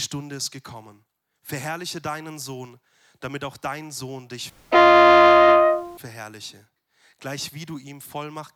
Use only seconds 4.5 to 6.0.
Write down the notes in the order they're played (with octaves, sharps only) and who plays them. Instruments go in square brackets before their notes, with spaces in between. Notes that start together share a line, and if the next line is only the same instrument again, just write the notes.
[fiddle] F4 [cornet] D#5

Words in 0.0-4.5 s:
Stunde ist gekommen Verherrliche deinen Sohn, damit auch dein Sohn dich